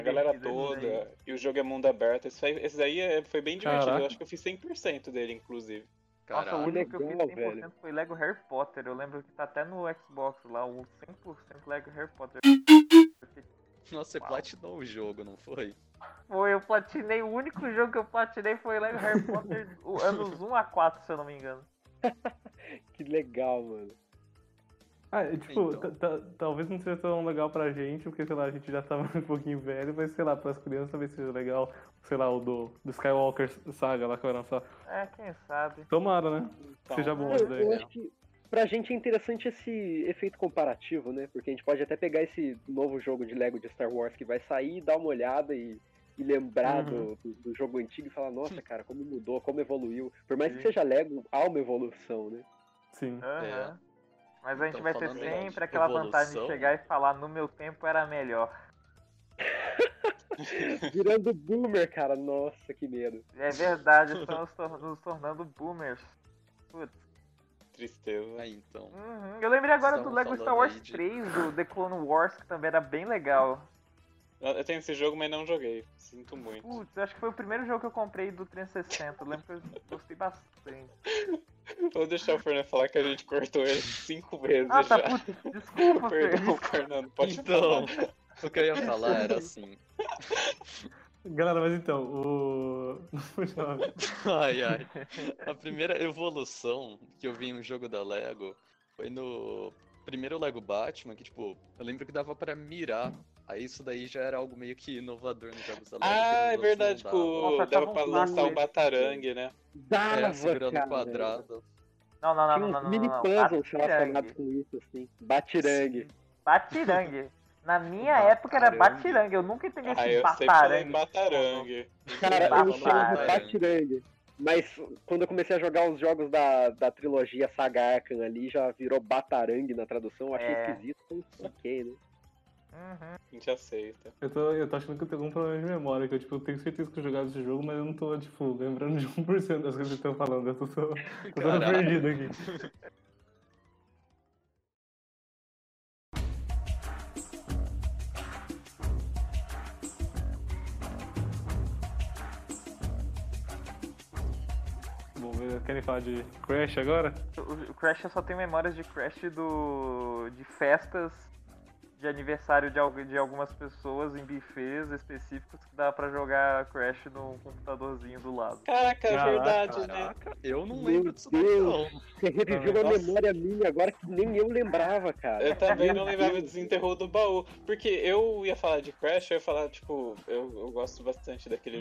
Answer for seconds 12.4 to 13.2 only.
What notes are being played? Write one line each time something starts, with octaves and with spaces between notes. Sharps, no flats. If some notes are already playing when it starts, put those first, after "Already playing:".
C#4
D#4
E4